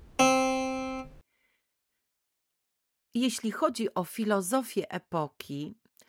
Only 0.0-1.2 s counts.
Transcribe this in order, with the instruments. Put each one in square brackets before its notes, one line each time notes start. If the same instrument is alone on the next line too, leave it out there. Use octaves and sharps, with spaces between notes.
[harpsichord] C4